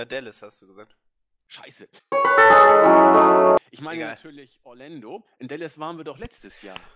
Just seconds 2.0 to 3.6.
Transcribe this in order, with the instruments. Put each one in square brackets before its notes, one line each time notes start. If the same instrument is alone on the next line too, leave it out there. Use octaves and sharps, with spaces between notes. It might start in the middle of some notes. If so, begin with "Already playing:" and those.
Already playing: [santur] D#5
C#5
B4
A4
G#3 D#4 G#4
F#3 C#4 E4
A3 D#4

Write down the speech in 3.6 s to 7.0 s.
Ich meine Egal. natürlich Orlando. In Dallas waren wir doch letztes Jahr.